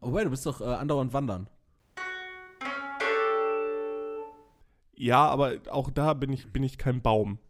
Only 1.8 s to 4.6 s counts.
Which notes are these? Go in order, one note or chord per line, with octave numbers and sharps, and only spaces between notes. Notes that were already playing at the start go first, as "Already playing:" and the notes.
F#4
C4 C#4
D4 G4 A4 C#5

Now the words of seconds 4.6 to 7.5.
Ja, aber auch da bin ich, bin ich kein Baum.